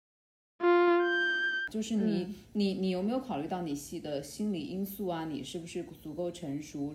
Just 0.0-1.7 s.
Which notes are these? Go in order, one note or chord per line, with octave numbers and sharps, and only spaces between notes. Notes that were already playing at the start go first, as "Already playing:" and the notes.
F4
G6